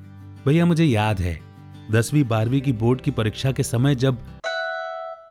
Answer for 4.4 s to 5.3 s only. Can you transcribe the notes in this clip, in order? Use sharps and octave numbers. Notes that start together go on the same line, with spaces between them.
E5 F#5